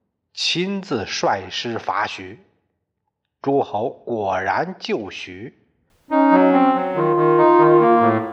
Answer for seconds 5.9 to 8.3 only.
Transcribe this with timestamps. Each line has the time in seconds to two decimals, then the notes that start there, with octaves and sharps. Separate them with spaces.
6.11 C#4 D#4
6.31 F#3
6.53 C4
6.75 F#3
6.95 D#3 F4
7.17 D#3
7.38 D#4
7.59 D#3
7.80 A#3
8.01 A2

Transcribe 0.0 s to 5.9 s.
亲自率师伐许，诸侯果然救许。